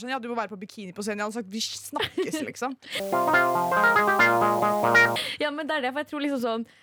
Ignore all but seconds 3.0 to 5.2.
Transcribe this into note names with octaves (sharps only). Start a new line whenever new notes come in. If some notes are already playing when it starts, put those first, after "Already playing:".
Already playing: G3
C3 F4
D#4
C3 F4
F3
G#3 C5
A#4
G#3 G#4
G4
A#2 F4
G#3
G#3
A#2
A#4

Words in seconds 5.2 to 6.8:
Ja, men det er det, for jeg tror liksom sånn